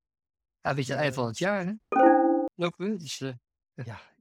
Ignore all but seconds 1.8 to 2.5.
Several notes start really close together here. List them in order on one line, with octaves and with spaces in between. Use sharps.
A4 C#4 C5 E4 D4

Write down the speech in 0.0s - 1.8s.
Ja, weet je, het eind van het jaar, hè?